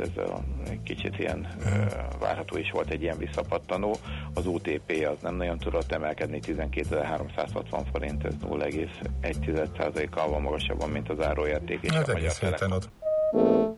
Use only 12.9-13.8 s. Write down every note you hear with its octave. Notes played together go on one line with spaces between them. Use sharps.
D#5
A#1 A3 B3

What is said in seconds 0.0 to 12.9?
ez a, egy kicsit ilyen uh, várható is volt egy ilyen visszapattanó. Az UTP az nem nagyon tudott emelkedni, 12.360 forint, ez 0,1%-kal van magasabban, mint az áróérték. És Hát egész héten Telekom. ott